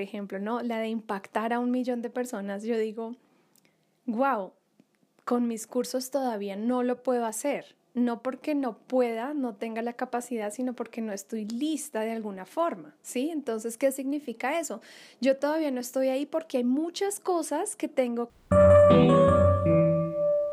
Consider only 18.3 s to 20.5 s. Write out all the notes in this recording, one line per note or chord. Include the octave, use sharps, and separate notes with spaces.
F#2 D5
D5
E3 G3 B3
C#5
F#2 D5
E3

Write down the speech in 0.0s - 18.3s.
ejemplo, ¿no? La de impactar a un millón de personas, yo digo, wow, con mis cursos todavía no lo puedo hacer no porque no pueda, no tenga la capacidad, sino porque no estoy lista de alguna forma, ¿sí? Entonces, ¿qué significa eso? Yo todavía no estoy ahí porque hay muchas cosas que tengo